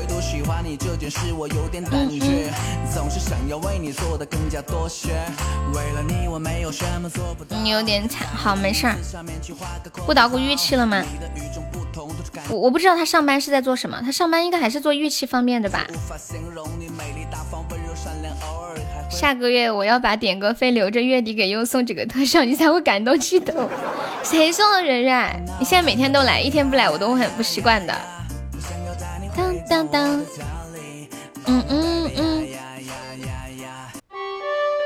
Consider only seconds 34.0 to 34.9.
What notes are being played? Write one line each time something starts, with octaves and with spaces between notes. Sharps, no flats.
G4 C#6
D5